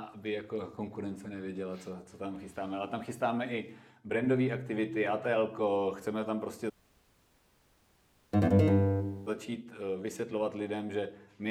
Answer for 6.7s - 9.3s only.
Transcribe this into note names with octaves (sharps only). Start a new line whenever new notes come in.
G#2
E2
G2
D#3
G2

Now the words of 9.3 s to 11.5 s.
začít eh, vysvětlovat lidem, že my